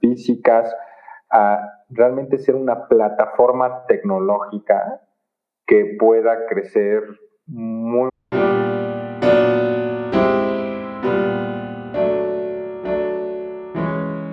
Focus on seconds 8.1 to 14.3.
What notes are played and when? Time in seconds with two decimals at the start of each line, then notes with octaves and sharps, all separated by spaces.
8.32 A#2 G3 B3 D4 G4
9.22 A#2 F#3 B3 D4
10.12 G#3 C4 E4 G4
11.03 A#2 G3 B3
11.94 F#3 A3 D4
12.83 F#3 A3 D4
13.75 E3 G#3 C#4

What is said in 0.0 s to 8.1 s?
físicas, a realmente ser una plataforma tecnológica que pueda crecer muy,